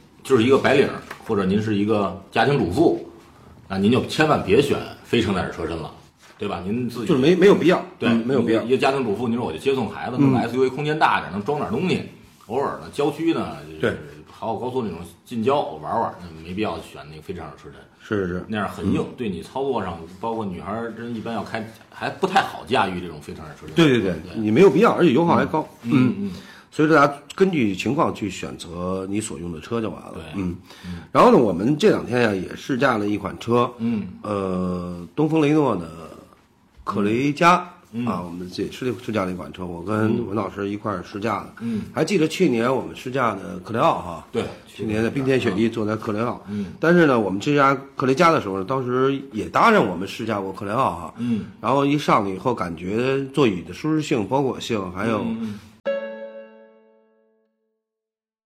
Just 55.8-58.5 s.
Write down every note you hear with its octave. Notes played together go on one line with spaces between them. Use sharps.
A3 C#5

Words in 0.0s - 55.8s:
就是一个白领，或者您是一个家庭主妇，那您就千万别选非承载式车身了。对吧？您自己就是没没有必要，对，嗯没有必要一。个家庭主妇，你说我就接送孩子，弄个 SUV 空间大点，能装点东西。偶尔呢，郊区呢，就是对跑跑高速那种近郊我玩玩，那没必要选那个飞车上车身，是是。是，那样很硬，对你操作上，包括女孩儿真一般要开还不太好驾驭这种飞车上车身。对对对，你没有必要，而且油耗还高。嗯嗯，所以大家根据情况去选择你所用的车就完了对。嗯，然后呢，我们这两天呀也试驾了一款车，嗯，呃，东风雷诺的克雷嘉啊，我们自己试试驾了一款车，我跟文老师一块儿试驾的。嗯，还记得去年我们试驾的克雷奥哈？对去年的冰天雪地坐在克雷奥。嗯，但是呢，我们试驾克雷嘉的时候，当时也搭上我们试驾过克雷奥哈。嗯，然后一上去以后，感觉座椅的舒适性、包裹性，还有、嗯